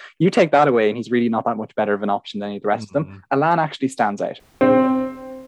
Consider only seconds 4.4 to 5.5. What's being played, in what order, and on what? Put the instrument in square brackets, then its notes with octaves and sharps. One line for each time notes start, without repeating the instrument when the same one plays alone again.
[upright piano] C4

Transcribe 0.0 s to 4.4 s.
You take that away and he's really not that much better of an option than any of the rest of them. Mhm. Alan actually stands out.